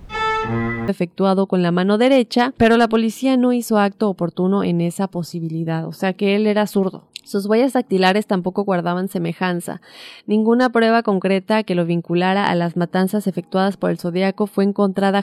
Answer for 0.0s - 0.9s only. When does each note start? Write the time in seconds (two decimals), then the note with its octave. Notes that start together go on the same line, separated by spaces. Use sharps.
0.11 A4
0.47 A#2